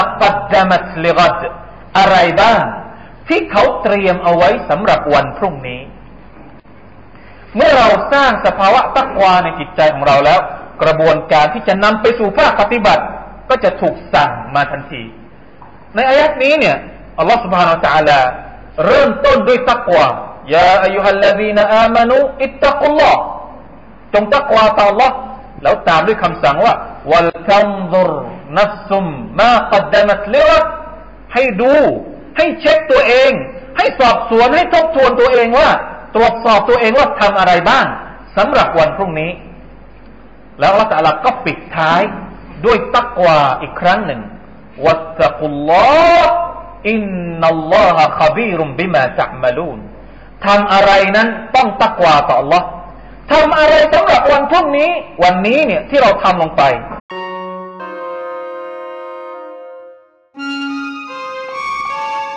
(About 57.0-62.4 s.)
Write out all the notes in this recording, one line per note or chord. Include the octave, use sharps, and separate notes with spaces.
F#3 A#5 C#6
D#4 F4 C5
C#4 F6
D#6
C5
C#6 D6
C#5 A5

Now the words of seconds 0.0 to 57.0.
ปัดดมัตลิกัดอะไรบ้างที่เขาเตรียมเอาไว้สำหรับวันพรุ่งนี้เมื่อเราสร้างสภาวะตักวาในจิตใจของเราแล้วกระบวนการที่จะนำไปสู่ภาคปฏิบัติก็จะถูกสั่งมาทันทีในอายัดนี้เนี่ย อัลลอฮฺ سبحانه และ تعالى เริ่มต้นด้วยตักวายาอายุฮัลลดีนอามานุอิตตะกุลลอฮ์ จงตักวาต่อ Allah แล้วตามด้วยคำสั่งว่าวัลคัมซุรนัฟซุมมากัดดมัตลิรัตให้ดูให้เช็คตัวเองให้สอบสวนให้ทบทวนตัวเองว่าตรวจสอบตัวเองว่าทำอะไรบ้างสำหรับวันพรุ่งนี้แล้วอัลลอฮฺก็ปิดท้ายด้วยตักวาอีกครั้งหนึ่งวัตตะกุลลอฮ์อินนัลลอฮะขบีรุมบิมาจัมลูน ทำอะไรนั้นต้องตักวาต่อ Allah ทำอะไรสำหรับวันพรุ่งนี้วันนี้เนี่ยที่เราทำลงไป